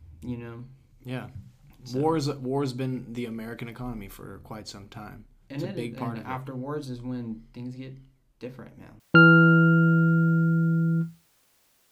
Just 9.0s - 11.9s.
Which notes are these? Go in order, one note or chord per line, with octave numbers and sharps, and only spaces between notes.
E3 F6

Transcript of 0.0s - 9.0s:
You know, Yeah. So- Wars war's been the American economy for quite some time. and It's a big part of it. afterwards is when things get different, man.